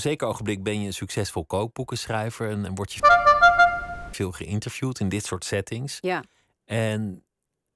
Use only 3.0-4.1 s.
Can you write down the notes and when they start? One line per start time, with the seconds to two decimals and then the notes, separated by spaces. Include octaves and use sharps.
3.04 D5
3.10 F5
3.26 D5
3.42 F5
3.59 F5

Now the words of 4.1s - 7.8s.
veel geïnterviewd in dit soort settings. Ja, En